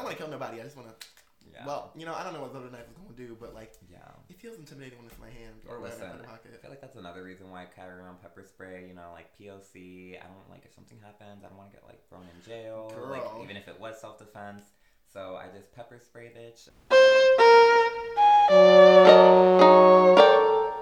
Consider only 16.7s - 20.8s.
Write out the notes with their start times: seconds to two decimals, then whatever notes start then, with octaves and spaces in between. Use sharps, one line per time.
16.91 C5
17.38 A#4
18.17 G#5
18.51 F#3 D5
19.05 A4 A#4 D#5
19.59 D#4 G#4 C#5
20.17 A4 A#4 D5 G5